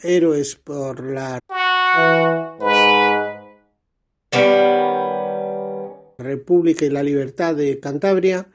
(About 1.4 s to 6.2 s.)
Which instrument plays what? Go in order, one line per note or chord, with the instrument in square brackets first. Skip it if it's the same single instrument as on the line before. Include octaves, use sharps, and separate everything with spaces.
[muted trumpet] F#4
[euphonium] E3
[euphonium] G#2 [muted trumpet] B4
[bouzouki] D#3 G3 B3 C#4